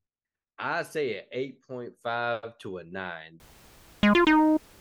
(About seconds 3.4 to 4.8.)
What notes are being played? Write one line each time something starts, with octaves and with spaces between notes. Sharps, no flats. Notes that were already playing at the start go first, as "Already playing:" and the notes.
G#3
F4
D#4